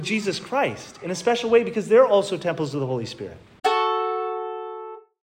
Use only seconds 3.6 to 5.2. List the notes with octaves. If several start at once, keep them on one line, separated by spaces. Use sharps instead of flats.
F#4 A4 A5